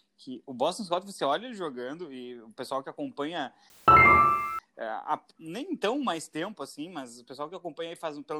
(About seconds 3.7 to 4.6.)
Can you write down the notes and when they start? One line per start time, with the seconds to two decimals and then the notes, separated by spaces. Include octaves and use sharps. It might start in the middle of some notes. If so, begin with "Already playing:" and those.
3.88 E6
3.96 C7
4.05 D6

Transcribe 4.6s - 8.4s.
é, a, nem tão mais tempo assim, mas o pessoal que acompanha aí faz pelo